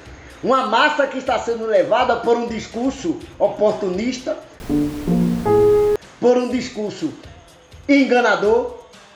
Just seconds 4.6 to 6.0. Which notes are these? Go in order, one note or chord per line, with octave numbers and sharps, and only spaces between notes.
D3
F3 A#3
A2 G#4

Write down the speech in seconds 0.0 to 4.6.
Uma massa que está sendo levada por um discurso oportunista,